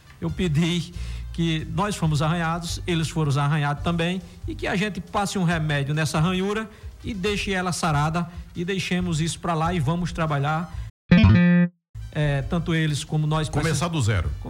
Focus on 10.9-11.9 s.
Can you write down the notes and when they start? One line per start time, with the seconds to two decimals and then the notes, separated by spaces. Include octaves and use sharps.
11.11 F3
11.17 A3
11.23 F#2
11.29 A2
11.34 F3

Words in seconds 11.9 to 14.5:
é, tanto eles como nós. Começar do zero.